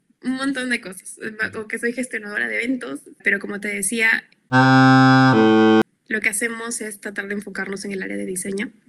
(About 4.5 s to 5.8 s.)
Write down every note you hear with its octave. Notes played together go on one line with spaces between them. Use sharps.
C3
A2